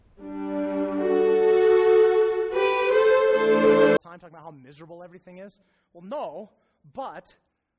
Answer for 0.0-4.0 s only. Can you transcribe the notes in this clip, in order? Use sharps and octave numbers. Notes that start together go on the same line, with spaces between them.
G3 D4
F#4 A4
G4 B4
A4 C5
E3 A3 D4 A4 C5